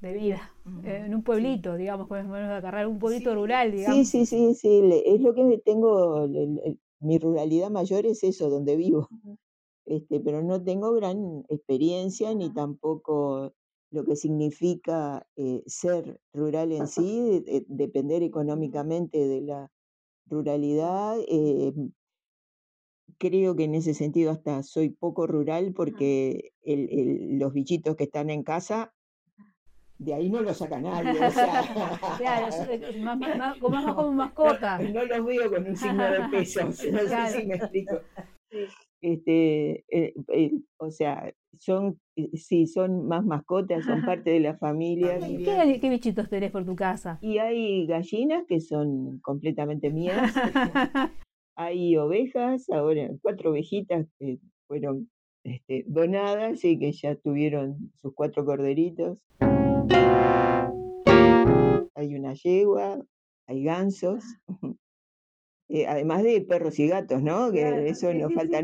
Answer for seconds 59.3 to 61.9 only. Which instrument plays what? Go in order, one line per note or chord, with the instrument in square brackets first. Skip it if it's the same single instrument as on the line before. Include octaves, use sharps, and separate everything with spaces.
[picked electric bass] C#2 A2 C3 [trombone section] F#3 C#4
[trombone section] B2 C4 F4 [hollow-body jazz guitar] F#4 F5
[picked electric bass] D#2 A2 [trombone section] A#3 [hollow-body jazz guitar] F4 G4 C#5
[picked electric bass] A#1 C3 D#3 [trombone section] G3 G#4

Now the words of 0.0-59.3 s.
De vida, eh, en un pueblito, digamos, podemos agarrar un pueblito rural, digamos. Sí, sí, sí, sí, le- es lo que tengo, mi ruralidad mayor es eso, donde vivo, este, pero no tengo gran experiencia ni tampoco lo que significa eh, ser rural en sí, de- de- depender económicamente de la ruralidad. eh, creo que en ese sentido hasta soy poco rural porque el- el- los bichitos que están en casa, de ahí no los saca nadie. o sea, Claro, es- es más, como, más como mascota. no los veo con un signo de pesos, no Claro. sé si me explico. Este, eh, eh, o sea, son, eh, sí, son más mascotas, son parte de la familia. ¿Qué, qué bichitos tenés por tu casa? Y hay gallinas que son completamente mías. Hay ovejas, ahora cuatro ovejitas que fueron este, donadas y que ya tuvieron sus cuatro corderitos.